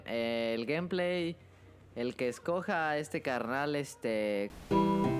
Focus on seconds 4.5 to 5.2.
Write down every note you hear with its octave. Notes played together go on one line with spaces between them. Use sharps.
E3 G3
C3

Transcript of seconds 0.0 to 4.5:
Eh, el gameplay, el que escoja a este carnal, este...